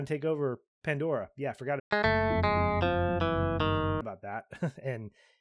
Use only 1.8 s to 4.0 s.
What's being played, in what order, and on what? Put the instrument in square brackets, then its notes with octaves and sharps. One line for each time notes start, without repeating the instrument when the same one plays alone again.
[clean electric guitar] G#3
[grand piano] F#1 [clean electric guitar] A3
[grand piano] F2
[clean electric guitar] G#3
[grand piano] F2
[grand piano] F2 [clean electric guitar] F3
[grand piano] F#3
[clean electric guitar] E3
[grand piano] F#1
[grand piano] G2 [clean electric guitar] D#3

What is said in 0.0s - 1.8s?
to take over Pandora. Yeah, I forgot